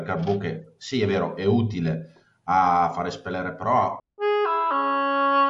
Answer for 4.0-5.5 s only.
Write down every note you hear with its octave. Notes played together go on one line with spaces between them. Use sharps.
G#4
E4
C#4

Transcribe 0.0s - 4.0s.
Carbò che sì è vero, è utile a fare spellere, però